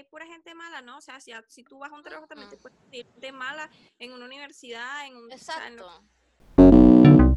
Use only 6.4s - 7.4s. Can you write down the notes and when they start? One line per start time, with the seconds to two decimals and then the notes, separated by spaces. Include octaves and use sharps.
6.58 F#1 F#2
6.72 B1
7.05 D3
7.19 C2